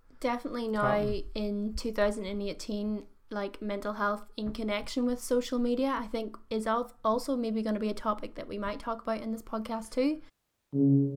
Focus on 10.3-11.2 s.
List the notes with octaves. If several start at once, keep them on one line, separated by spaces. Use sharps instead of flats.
C#3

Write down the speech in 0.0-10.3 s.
Definitely now Tottenham. in 2018, like mental health in connection with social media, I think is also maybe going to be a topic that we might talk about in this podcast too.